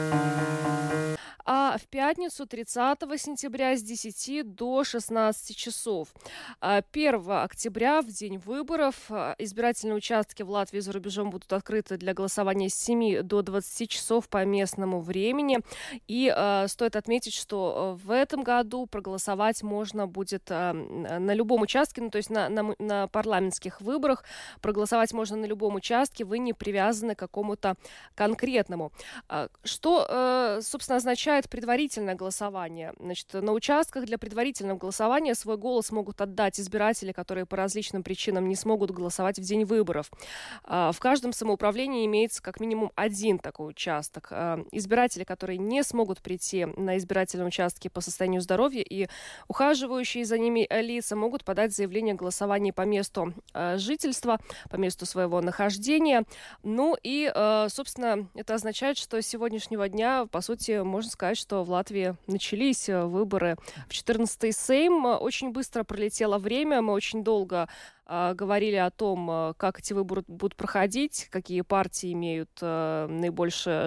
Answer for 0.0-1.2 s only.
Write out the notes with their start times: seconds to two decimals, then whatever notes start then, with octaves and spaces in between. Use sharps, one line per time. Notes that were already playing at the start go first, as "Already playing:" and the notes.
Already playing: D#3
0.12 D3
0.38 D#3
0.64 D3
0.90 D#3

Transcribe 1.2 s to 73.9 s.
а в пятницу, 30 сентября, с 10 до 16 часов. 1 октября, в день выборов, избирательные участки в Латвии за рубежом будут открыты для голосования с 7 до 20 часов по местному времени. И э, стоит отметить, что в этом году проголосовать можно будет э, на любом участке, ну, то есть на, на, на парламентских выборах проголосовать можно на любом участке, вы не привязаны к какому-то конкретному. Что, э, собственно, означает предварительное голосование? Значит, на участках для предварительного голосования свой голос могут отдать избиратели, которые по различным причинам не смогут голосовать в день выборов. В каждом самоуправлении имеется как минимум один такой участок. Избиратели, которые не смогут прийти на избирательные участки по состоянию здоровья и ухаживающие за ними лица могут подать заявление о голосовании по месту жительства, по месту своего нахождения. Ну и, собственно, это означает, что с сегодняшнего дня, по сути, можно сказать, что в Латвии начались выборы в 14-й Сейм. Очень быстро пролетело время, мы очень долго э, говорили о том, э, как эти выборы будут проходить, какие партии имеют э, наибольше